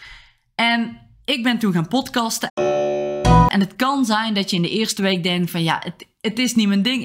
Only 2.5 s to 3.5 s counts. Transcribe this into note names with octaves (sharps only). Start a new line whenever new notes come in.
D2
A#1 E3 B3 B4 D#5